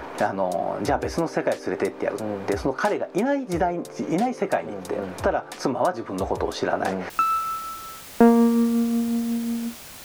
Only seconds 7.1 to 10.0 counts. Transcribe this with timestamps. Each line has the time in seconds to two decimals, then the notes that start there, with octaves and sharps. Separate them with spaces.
7.19 E6
8.21 A#3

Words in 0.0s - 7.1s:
うん、あのじゃあ別の世界連れてってやるって、うん、その彼がいない時代いない世界に行って、うん、たら妻は自分のことを知らない、